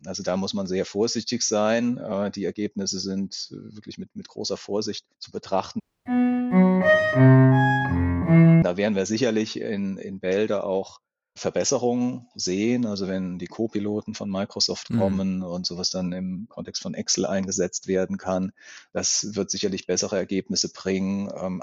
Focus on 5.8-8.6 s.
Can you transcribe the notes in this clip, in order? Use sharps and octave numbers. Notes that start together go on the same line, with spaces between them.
B3
F#3
D#5
C3
G#5
F2
E3